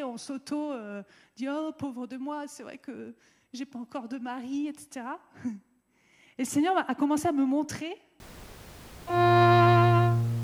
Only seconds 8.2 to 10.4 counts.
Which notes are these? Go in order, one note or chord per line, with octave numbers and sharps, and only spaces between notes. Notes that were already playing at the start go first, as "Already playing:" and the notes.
A#2 F4